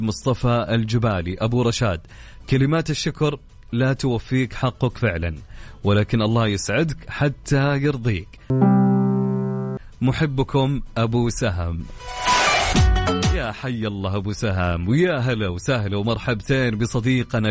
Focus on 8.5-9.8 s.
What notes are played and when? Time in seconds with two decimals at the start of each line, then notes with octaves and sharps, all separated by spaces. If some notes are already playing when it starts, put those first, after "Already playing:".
Already playing: C3
8.61 G3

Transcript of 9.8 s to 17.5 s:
محبكم أبو سهم. يا حي الله أبو سهم ويا هلا وسهلا ومرحبتين بصديقنا